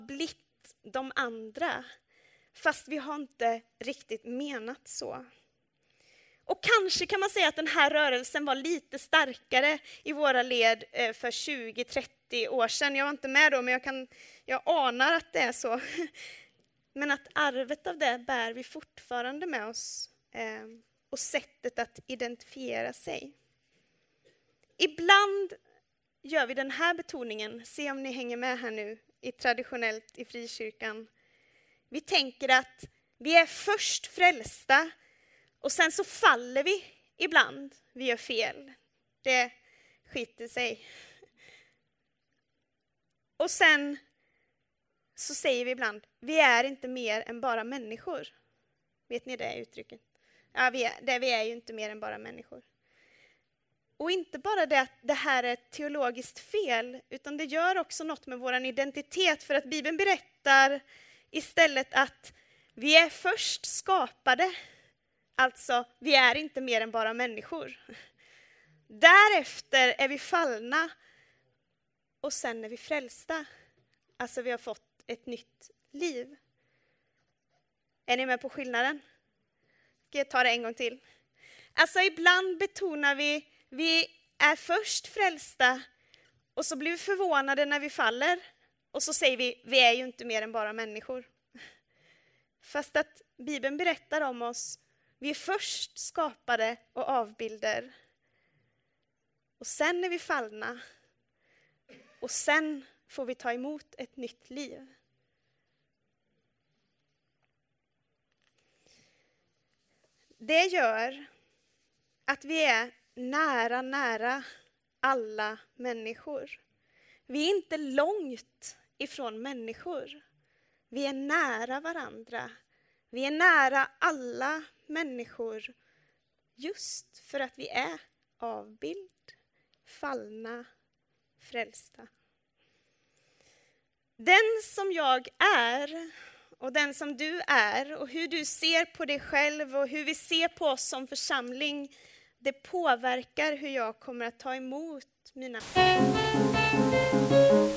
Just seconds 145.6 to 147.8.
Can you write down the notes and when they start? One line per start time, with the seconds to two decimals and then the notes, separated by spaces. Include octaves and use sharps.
145.76 C#2 F#4
145.95 C#3 G#3 C4
146.14 C#2 A4
146.34 C#3 G#3 C4
146.53 C#2 A4
146.73 C#3 G#3 C4
146.92 C#2 C5
147.12 C#3 G#3 C4
147.30 C#3 C#5
147.50 G#3 D#4